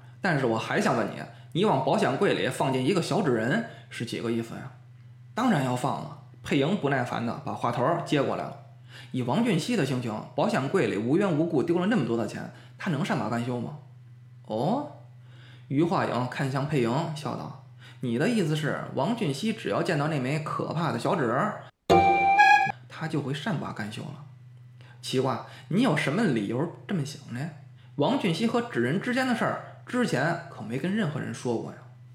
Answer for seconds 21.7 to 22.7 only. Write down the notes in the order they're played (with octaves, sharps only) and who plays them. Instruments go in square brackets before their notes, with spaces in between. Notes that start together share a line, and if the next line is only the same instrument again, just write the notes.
[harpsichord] F#2 F4 [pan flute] G5
[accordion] G#5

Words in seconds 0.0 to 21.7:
但是我还想问你，你往保险柜里放进一个小纸人是几个意思呀？当然要放了。佩莹不耐烦地把话头接过来了。以王俊熙的性情，保险柜里无缘无故丢了那么多的钱，他能善罢甘休吗？哦，于化影看向佩莹，笑道：“你的意思是，王俊熙只要见到那枚可怕的小纸人，